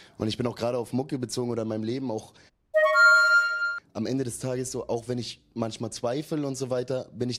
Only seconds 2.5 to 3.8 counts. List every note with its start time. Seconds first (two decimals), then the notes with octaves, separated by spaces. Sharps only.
2.75 D#5
2.84 C#6
2.94 F6